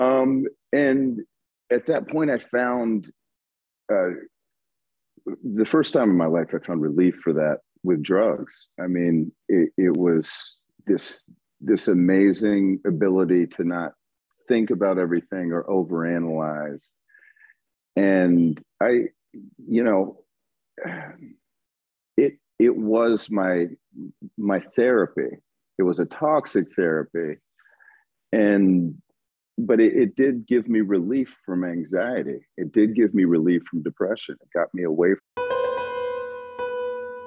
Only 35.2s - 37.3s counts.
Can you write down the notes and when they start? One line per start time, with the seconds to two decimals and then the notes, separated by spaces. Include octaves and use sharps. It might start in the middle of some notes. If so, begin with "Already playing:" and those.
35.37 B4
35.50 C5
35.64 C5
35.77 B4
36.59 B4